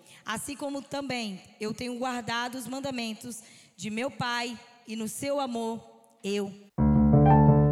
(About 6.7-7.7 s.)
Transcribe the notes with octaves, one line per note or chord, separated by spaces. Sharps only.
D2
D2
D3
G5
D2 A5
D3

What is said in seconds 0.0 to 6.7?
Assim como também eu tenho guardado os mandamentos de meu Pai, e no seu amor eu